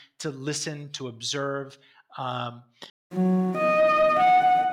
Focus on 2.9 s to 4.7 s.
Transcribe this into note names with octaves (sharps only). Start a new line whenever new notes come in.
F#3
D#5
F#5